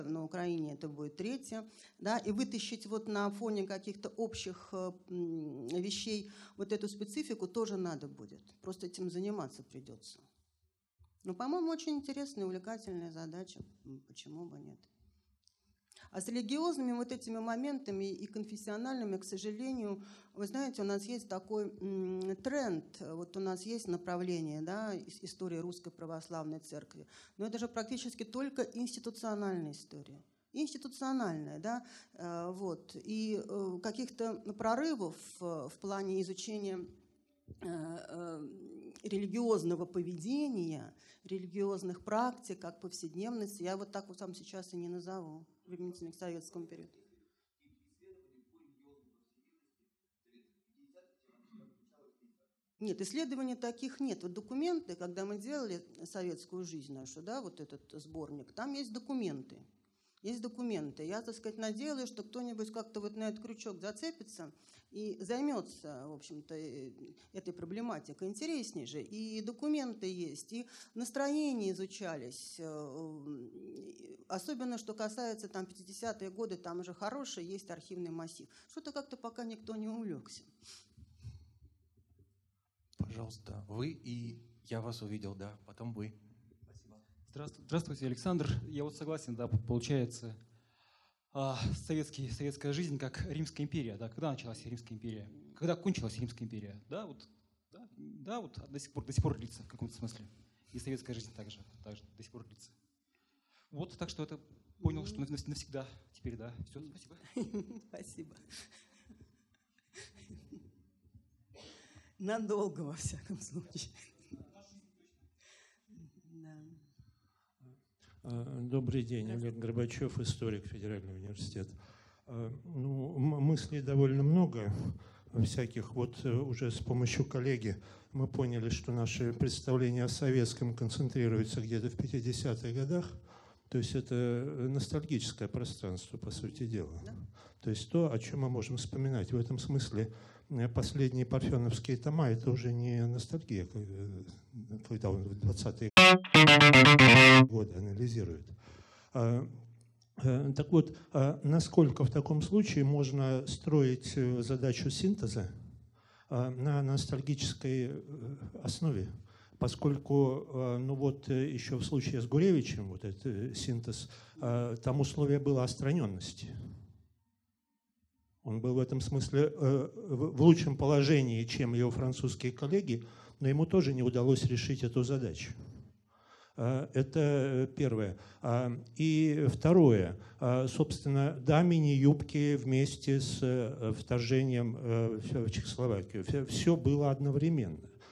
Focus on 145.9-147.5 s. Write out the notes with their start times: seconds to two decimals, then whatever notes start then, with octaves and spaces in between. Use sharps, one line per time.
145.98 F#3
146.36 D#3
146.48 D3
146.61 D3
146.74 C3
146.86 D3
147.00 C3
147.08 A#2
147.15 C3